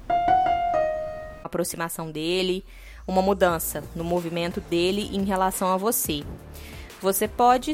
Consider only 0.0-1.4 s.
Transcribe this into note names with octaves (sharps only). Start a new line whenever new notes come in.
F5
F#5
F5
D#5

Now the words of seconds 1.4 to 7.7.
aproximação dele, uma mudança no movimento dele em relação a você. Você pode